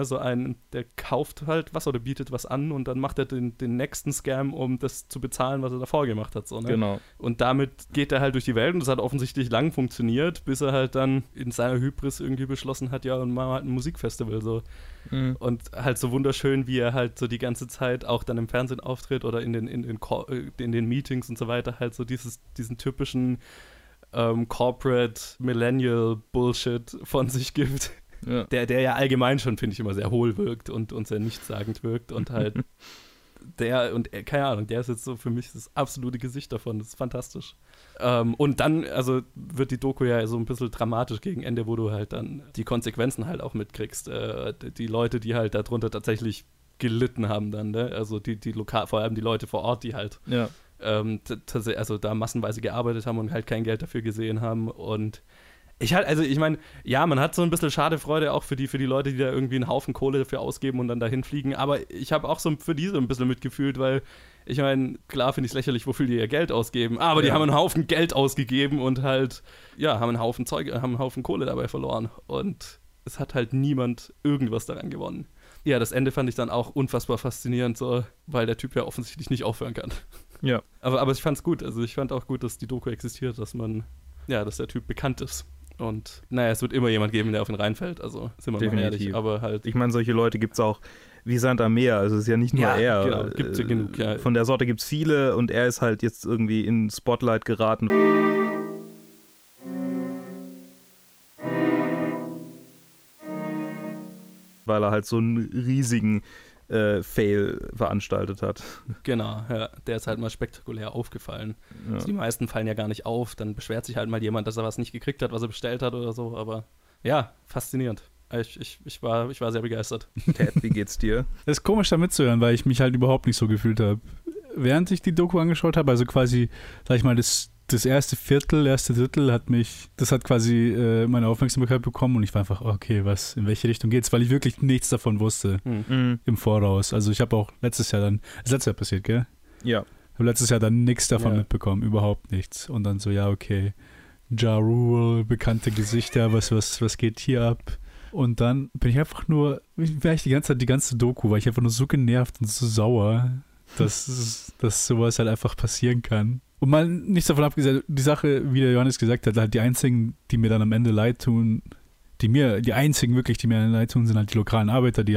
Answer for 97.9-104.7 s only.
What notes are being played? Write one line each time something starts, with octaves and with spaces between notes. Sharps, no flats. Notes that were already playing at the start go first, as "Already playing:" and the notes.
Already playing: E3 A3 D#4 G4
C3 F#3 C4
C3 E3 B3 D#4
D#3 F#3 A3 D#4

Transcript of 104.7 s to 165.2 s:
weil er halt so einen riesigen äh, Fail veranstaltet hat. Genau, ja. Der ist halt mal spektakulär aufgefallen. Ja. Also die meisten fallen ja gar nicht auf. Dann beschwert sich halt mal jemand, dass er was nicht gekriegt hat, was er bestellt hat oder so. Aber ja, faszinierend. Ich, ich, ich, war, ich war sehr begeistert. Ted, wie geht's dir? Das ist komisch da mitzuhören, weil ich mich halt überhaupt nicht so gefühlt habe. Während ich die Doku angeschaut habe, also quasi, sag ich mal, das, das erste Viertel, erste Drittel hat mich, das hat quasi äh, meine Aufmerksamkeit bekommen und ich war einfach, okay, was, in welche Richtung geht's? Weil ich wirklich nichts davon wusste Hm. Mhm. im Voraus. Also ich habe auch letztes Jahr dann, das ist letztes Jahr passiert, gell? Ja. Ich habe letztes Jahr dann nichts davon Ja. mitbekommen, überhaupt nichts. Und dann so, ja, okay, Ja Rule, bekannte Gesichter, was, was, was geht hier ab? Und dann bin ich einfach nur, wäre ich die ganze Zeit die ganze Doku, war ich einfach nur so genervt und so sauer, dass, dass sowas halt einfach passieren kann. Und mal nichts davon abgesehen, die Sache, wie der Johannes gesagt hat, halt die einzigen, die mir dann am Ende leid tun, die mir, die einzigen wirklich, die mir leid tun, sind halt die lokalen Arbeiter, die